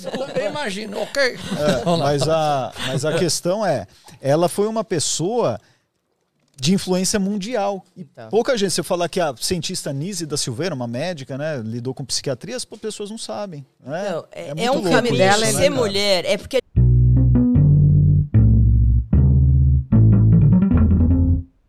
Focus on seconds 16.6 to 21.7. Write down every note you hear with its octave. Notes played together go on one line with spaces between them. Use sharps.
B1 B2
C4
B3
F#1 F#2 D3
B1 A2 A3
D2 C3 G3
A1 A2 A3
G3
E3
D3
F#3
G3
F#1 E2 D3 B3
A3
G3
B3
C4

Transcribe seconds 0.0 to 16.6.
Eu imagino, ok. É, mas, a, mas a questão é, ela foi uma pessoa de influência mundial. E Então. pouca gente, se eu falar que a cientista Nise da Silveira, uma médica, né, lidou com psiquiatria, as pessoas não sabem. Né? Não, é, muito é um louco filme isso, dela, né, ser mulher, é porque a